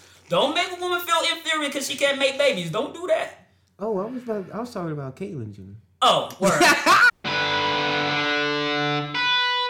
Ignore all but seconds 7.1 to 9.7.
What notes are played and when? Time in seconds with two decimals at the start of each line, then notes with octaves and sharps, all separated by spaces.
7.25 D3 B4
8.10 D3
9.15 B4